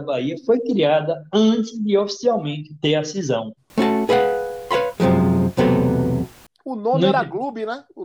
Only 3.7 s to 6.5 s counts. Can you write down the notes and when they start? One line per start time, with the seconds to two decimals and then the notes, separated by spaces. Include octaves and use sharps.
3.78 A3 C#4 F#4 A5
4.09 G#4 B4 D#5 F5 F#5
4.71 B4 C#5 F5 B5 C6
5.00 F#2 C3 F3 F#3 G#3
5.57 B1 E2 C3 F#3 A3 B3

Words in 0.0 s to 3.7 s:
Bahia foi criada antes de oficialmente ter a cisão.